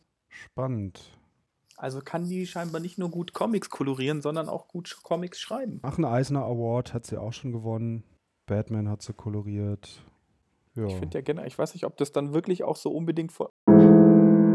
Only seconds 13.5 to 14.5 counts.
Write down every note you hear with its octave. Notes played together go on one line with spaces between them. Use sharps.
G#2 E3 A3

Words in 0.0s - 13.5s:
Spannend. Also kann die scheinbar nicht nur gut Comics kolorieren, sondern auch gut Comics schreiben. Ach, einen Eisner Award hat sie auch schon gewonnen. Batman hat sie koloriert. Ja. Ich finde ja generell, ich weiß nicht, ob das dann wirklich auch so unbedingt von,